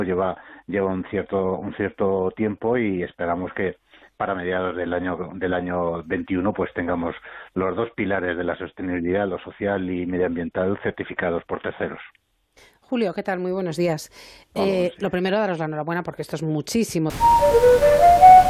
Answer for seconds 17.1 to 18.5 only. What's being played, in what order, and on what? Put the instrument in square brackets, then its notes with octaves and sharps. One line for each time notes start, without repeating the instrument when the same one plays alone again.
[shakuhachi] A#5
D5
A#4
B4
D5
F5
F#5